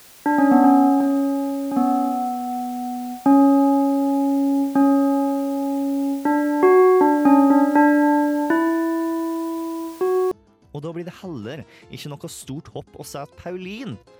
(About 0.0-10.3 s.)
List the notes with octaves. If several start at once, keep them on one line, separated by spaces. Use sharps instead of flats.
D4
C#4
B3
C#4
C#4
C#4
B3
C#4
C#4
D4
F#4
D4
C#4
D4
D4
E4
F#4